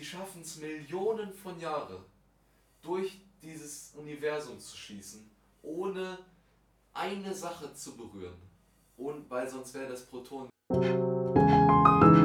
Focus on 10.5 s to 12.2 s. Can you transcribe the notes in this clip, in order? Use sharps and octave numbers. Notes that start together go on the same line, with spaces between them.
C3 F#3 C4
E2 C#3 G#3 G#5
G#5
C6
D#6
C#3 E3 G#3 D#4 E6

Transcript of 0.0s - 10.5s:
schaffen es Millionen von Jahren durch dieses Universum zu schießen, ohne eine Sache zu berühren. Und weil sonst wäre das Proton